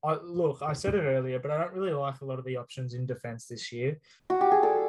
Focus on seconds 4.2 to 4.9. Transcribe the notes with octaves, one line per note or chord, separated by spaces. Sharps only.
F#4
G4
G#4
G3 A4